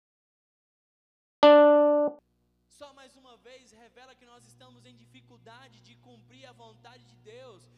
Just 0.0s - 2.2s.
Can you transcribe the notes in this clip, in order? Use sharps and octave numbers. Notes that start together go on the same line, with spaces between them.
D4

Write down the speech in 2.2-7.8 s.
Só mais uma vez revela que nós estamos em dificuldade de cumprir a vontade de Deus,